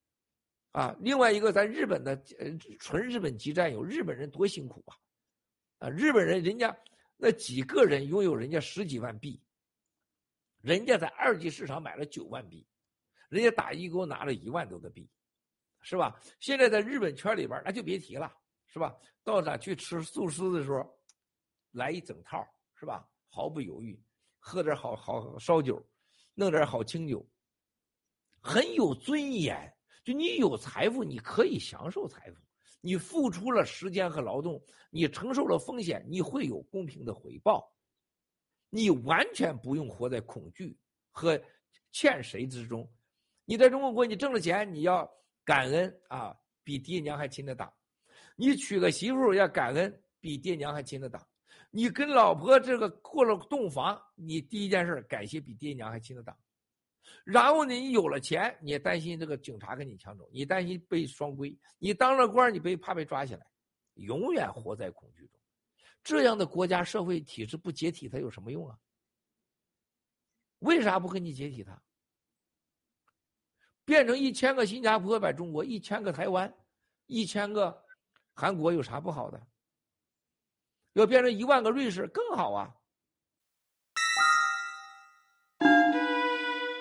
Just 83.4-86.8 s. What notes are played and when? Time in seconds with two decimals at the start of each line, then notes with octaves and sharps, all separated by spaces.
83.96 E6 A#6 B6
84.17 G5 D#6 F6
85.61 D4 D#4 F5
85.93 B4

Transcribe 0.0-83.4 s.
啊，另外一个，咱日本的呃纯日本籍战友，日本人多辛苦啊！啊，日本人人家那几个人拥有人家十几万币，人家在二级市场买了九万币。人家打一勾拿了一万多个币，是吧？现在在日本圈里边那就别提了，是吧？到哪去吃素食的时候，来一整套，是吧？毫不犹豫，喝点好好烧酒，弄点好清酒，很有尊严。就你有财富，你可以享受财富，你付出了时间和劳动，你承受了风险，你会有公平的回报，你完全不用活在恐惧和欠谁之中。你在中国国，你挣了钱，你要感恩啊，比爹娘还亲的党。你娶个媳妇要感恩，比爹娘还亲的党。你跟老婆这个过了洞房，你第一件事感谢比爹娘还亲的党。然后呢，你有了钱，你也担心这个警察跟你抢走，你担心被双规。你当了官，你被怕被抓起来，永远活在恐惧中。这样的国家社会体制不解体，它有什么用啊？为啥不跟你解体它？变成一千个新加坡把中国，一千个台湾，一千个韩国有啥不好的？要变成一万个瑞士更好啊，